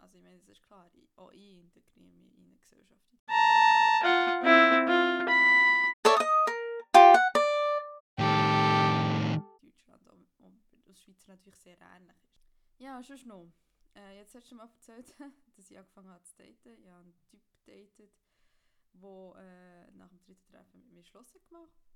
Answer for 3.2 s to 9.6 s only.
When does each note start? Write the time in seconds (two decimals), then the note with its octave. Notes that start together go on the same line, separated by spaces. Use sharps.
3.31 A5 A#5
4.04 F4 F#5
4.43 C4 E4
4.87 F4
5.29 B5
6.05 A4 C#5 D5 E5
6.17 D#5 D#6
6.47 A#4
6.94 F4 G4 G5
7.14 F#5
7.35 D5
8.19 A2 D#3 G4 A4